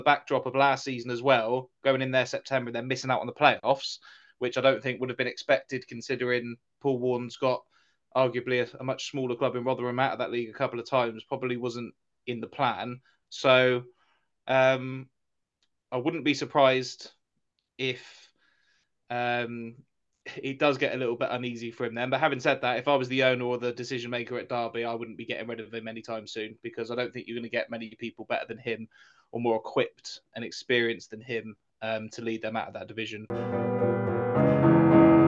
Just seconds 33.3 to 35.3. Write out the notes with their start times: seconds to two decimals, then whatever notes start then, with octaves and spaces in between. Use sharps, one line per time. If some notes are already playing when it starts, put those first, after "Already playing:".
Already playing: A#2 G3 B3
33.51 A#2 G3 B3
33.79 A#2 G3 B3
34.06 A#2 G3 B3
34.35 F#1 E2 C#3 E3 G#3
34.62 F#1 E2 C#3 E3 G#3
34.91 F#1 E2 C#3 E3 G#3